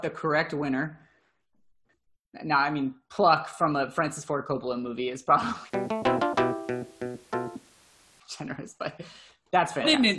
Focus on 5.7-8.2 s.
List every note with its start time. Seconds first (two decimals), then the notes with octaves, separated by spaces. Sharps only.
5.73 B2 G3
5.90 A3
6.05 B2 C4 E4
6.21 D4 F4
6.37 B2 E4 G4
6.69 B2
7.02 B2
7.33 B2 F4 A4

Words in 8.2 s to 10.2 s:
generous but that's fantastic.